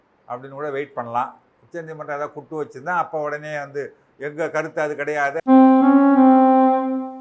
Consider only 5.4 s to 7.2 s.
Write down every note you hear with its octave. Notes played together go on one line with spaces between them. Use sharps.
C4
C#4
C4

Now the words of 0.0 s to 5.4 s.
அப்படின்னு கூட வெயிட் பண்ணலாம். உச்சநீதிமன்றம் ஏதாவது குட்டு வச்சுருந்தா அப்போ உடனே வந்து எங்கள் கருத்து அது கிடையாது.